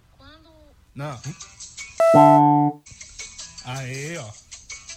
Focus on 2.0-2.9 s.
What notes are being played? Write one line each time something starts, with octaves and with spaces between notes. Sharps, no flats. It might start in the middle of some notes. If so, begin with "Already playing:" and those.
Already playing: E5
D3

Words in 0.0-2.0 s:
Não.